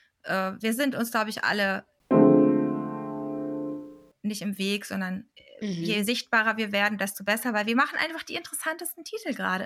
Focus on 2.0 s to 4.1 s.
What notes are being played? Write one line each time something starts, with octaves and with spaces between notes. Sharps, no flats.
D3 F3 G#3 A3 C4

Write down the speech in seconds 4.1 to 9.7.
nicht im Weg, sondern mhm. je sichtbarer wir werden, desto besser, weil wir machen einfach die interessantesten Titel gerade.